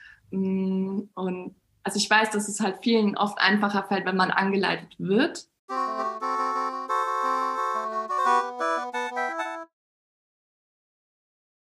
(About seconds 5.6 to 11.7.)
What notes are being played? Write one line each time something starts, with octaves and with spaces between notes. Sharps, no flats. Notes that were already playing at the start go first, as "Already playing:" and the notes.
C4 G4
F#4
A3
G4
F#4
C4 F#4 A4
C4
C4
F#4
F#4 A4 C5
F#4
C4
F#4
F#4
A3
F#4
F#4 D5
C5
B3 G4 B4
B3
E4 B4 D5
B3
B3 F#5 A5
B3
E5 G5
E4
F#5 A5
E4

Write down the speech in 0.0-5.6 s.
Mm, und also ich weiß, dass es halt vielen oft einfacher fällt, wenn man angeleitet wird.